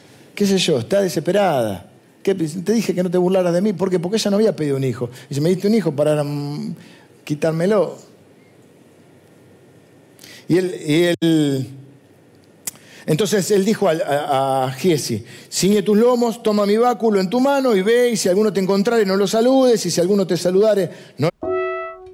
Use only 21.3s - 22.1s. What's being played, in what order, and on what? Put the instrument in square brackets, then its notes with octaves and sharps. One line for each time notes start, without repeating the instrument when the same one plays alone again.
[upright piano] F#4 [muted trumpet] E5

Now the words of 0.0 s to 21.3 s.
¿Qué sé yo? Está desesperada. ¿Qué? Te dije que no te burlaras de mí. ¿Por qué? Porque ella no había pedido un hijo. Y si me diste un hijo para mm, quitármelo. Y él, y él entonces él dijo a, Giesi, ciñe tus lomos, toma mi báculo en tu mano y ve, y si alguno te encontrare no lo saludes, y si alguno te saludare no